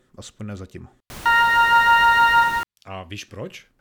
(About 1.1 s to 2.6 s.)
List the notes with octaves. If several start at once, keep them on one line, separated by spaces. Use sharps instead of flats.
A#5 F6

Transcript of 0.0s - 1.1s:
Aspoň ne zatím.